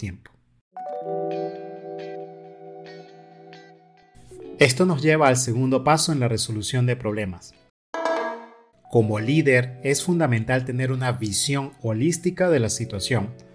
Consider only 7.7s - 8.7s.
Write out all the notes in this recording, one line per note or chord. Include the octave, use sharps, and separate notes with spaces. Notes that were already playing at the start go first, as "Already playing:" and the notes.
E4
E4
A#3